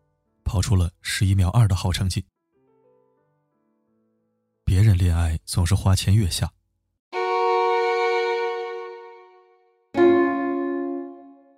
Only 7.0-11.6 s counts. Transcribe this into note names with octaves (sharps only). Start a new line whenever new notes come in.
F#4 A#4
C#4 F4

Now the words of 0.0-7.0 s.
跑出了十一秒二的好成绩。别人恋爱总是花前月下，